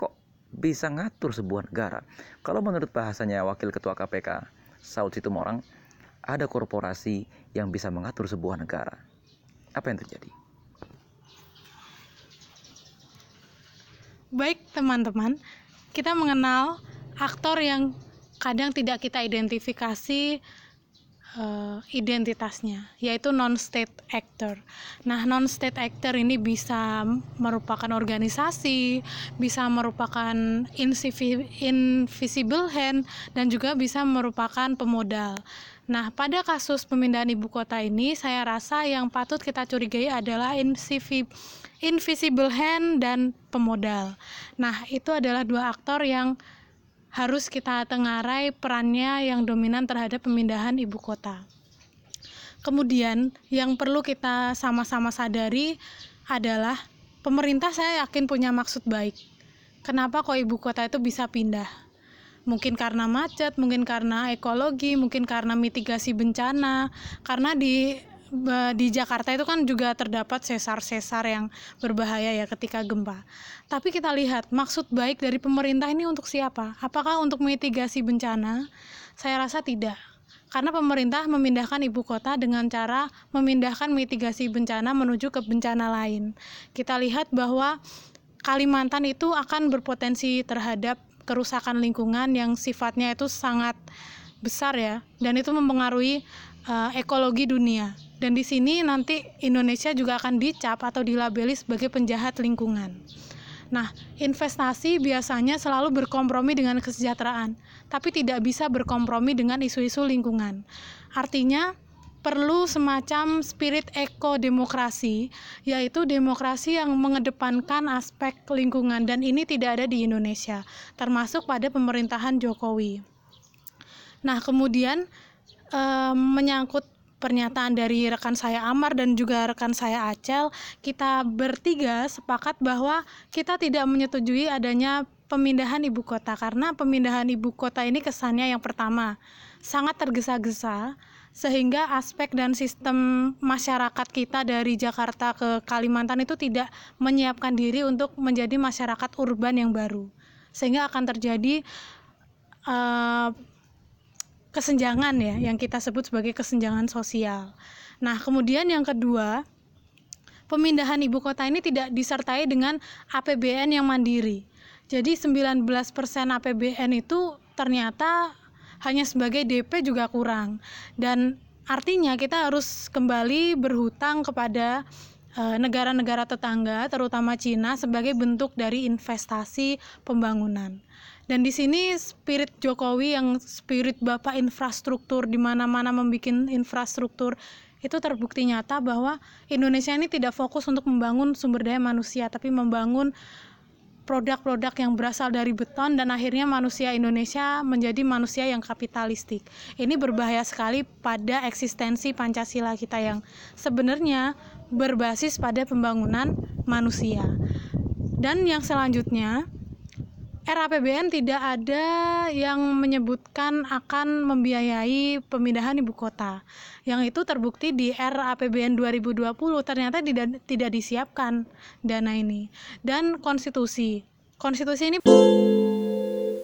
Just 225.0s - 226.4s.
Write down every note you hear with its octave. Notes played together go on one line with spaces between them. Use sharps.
G#3 C4 F4 A4 B4 C5